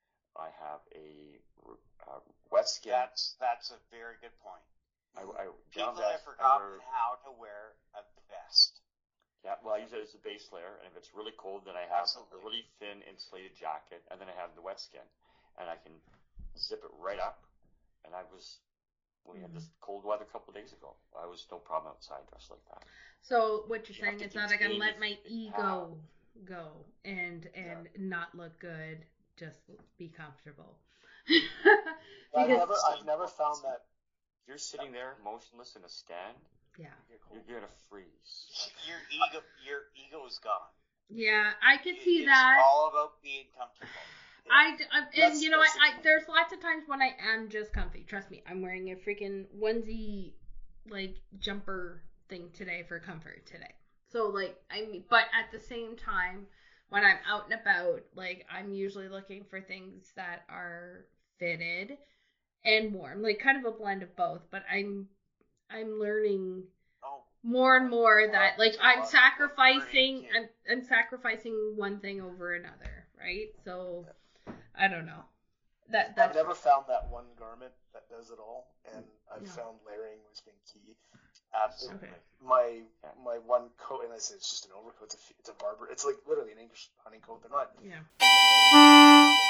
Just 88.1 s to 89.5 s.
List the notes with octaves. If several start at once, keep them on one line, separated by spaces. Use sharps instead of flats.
G5 B5
D4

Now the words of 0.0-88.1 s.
I have a uh, wet skin. That's that's a very good point. I, I, down People vest, have I forgotten wear, how to wear a vest. Yeah, well, I use it as a base layer, and if it's really cold, then I have Absolutely. a really thin insulated jacket, and then I have the wet skin, and I can zip it right up. And I was, when we had hmm. this cold weather a couple of days ago, I was no problem outside dressed like that. So what you're You saying is that I can let my ego go and and not look good, just be comfortable. I've never, I've never found that. You're sitting there motionless in a stand, yeah, you're gonna freeze. Your ego, your ego is gone. yeah, I could It- see it's that. all about being comfortable. I, I and That's- you know what? I there's lots of times when I am just comfy. Trust me, I'm wearing a freaking onesie like jumper thing today for comfort today. So like I mean, but at the same time, when I'm out and about, like I'm usually looking for things that are fitted and warm, like kind of a blend of both. But I'm I'm learning Oh, more and oh, more Well, that like a I'm sacrificing I'm I'm sacrificing one thing over another, right? So I don't know. That I've never found that one garment that does it all, and I've Yeah. found layering has been key. Absolutely. Okay. My my one coat, and I say it's just an overcoat. It's a it's a Barbour. It's like literally an English hunting coat. They're not Yeah.